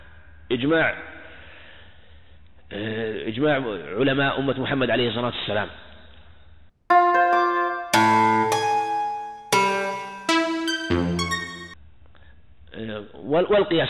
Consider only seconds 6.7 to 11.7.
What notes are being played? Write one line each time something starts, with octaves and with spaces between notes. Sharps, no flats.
F4
C5
D6
A2
G#5
G3
E4
G6
F2
C#6
A#6